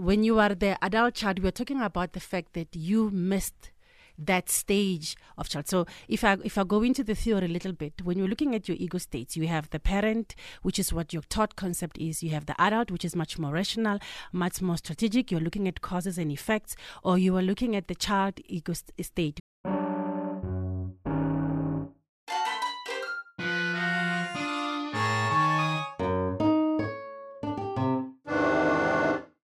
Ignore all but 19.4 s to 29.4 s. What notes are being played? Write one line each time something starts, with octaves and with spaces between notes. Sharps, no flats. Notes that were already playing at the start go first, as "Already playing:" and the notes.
F#3 G3 A#3 D4
F#2
G1 G2 D#3 C#4
F#4 F5 A5
A3 B5 C6
B5
G4 B4 C5
F6
F3 B4
F4 F#4 F5
D4 D#6
A2 G#4 A#4 C#5 A5
D#3 C#5 G#5 C#6
D#6
F#2
D#4
C#5
D4
G4
C3
E2 G#2 C3 D#3 E3 D4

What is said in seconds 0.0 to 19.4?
When you are the adult child, we're talking about the fact that you missed that stage of child. So if I if I go into the theory a little bit, when you're looking at your ego states, you have the parent, which is what your taught concept is. You have the adult, which is much more rational, much more strategic. You're looking at causes and effects, or you are looking at the child ego state,